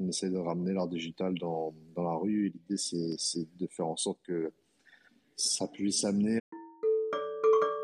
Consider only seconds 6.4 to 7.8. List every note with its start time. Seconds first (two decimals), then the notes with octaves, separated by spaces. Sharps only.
6.52 E4
6.83 A4
7.13 C#5 D5 D6
7.44 A4 D6
7.53 C#6
7.62 D5 D6